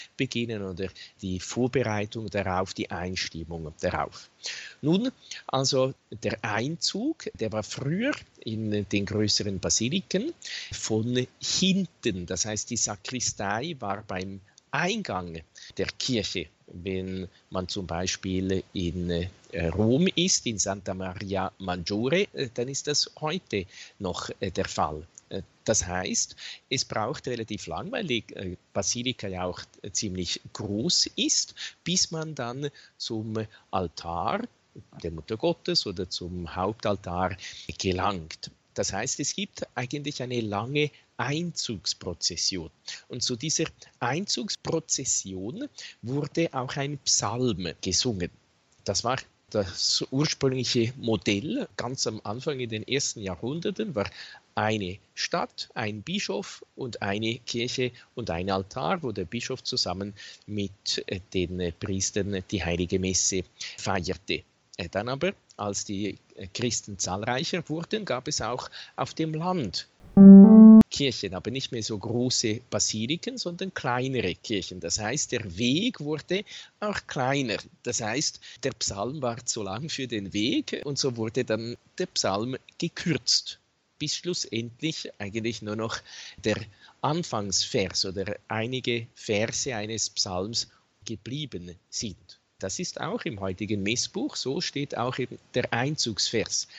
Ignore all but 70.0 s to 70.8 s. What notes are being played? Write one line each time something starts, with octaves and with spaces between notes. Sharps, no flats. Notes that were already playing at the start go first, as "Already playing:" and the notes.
G3
A3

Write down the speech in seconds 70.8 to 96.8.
Kirchen, aber nicht mehr so große Basiliken, sondern kleinere Kirchen. Das heißt, der Weg wurde auch kleiner. Das heißt, der Psalm war zu lang für den Weg und so wurde dann der Psalm gekürzt, bis schlussendlich eigentlich nur noch der Anfangsvers oder einige Verse eines Psalms geblieben sind. Das ist auch im heutigen Messbuch, so steht auch eben der Einzugsvers.